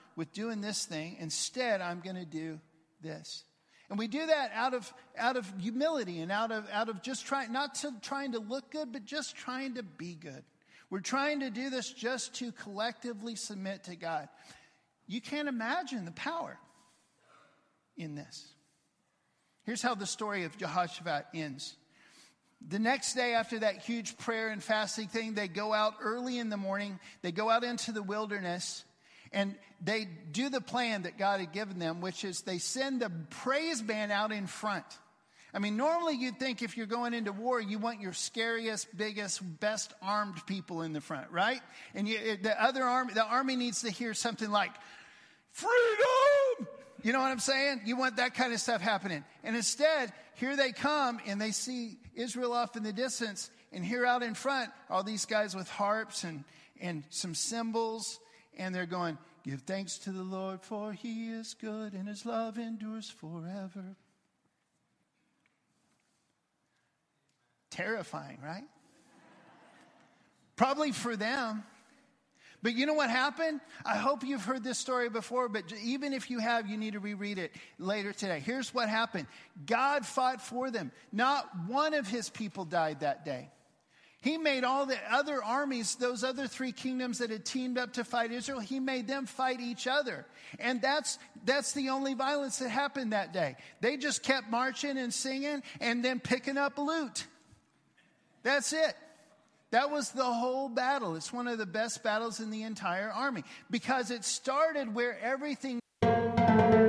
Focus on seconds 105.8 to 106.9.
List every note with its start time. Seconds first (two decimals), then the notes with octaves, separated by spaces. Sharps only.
106.02 A#3
106.37 A#3
106.48 A3
106.59 A#3
106.72 A3